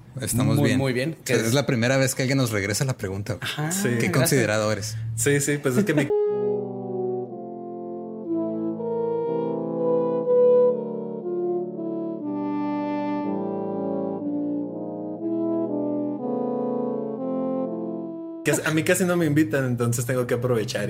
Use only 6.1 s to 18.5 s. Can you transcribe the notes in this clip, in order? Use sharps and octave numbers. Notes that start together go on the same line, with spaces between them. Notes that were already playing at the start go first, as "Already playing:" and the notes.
Already playing: G#4
B2 G3
F#4
C3 F3 A3 F4
A2 E3 A3 E4
A#4
C3 E3 A3
B4
D3 F#3 A3 B4
A#4
D3 F#3 A3 F4
E4
B2 G3 D4
A2 E3 G3
C#4
A#2 F3 G#3 D4
D#4
B2 G#3 E4
D4
C#3 F3 A3 B3
C3 F3 A3 C4
E4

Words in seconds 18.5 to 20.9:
a mí casi no me invitan, entonces tengo que aprovechar.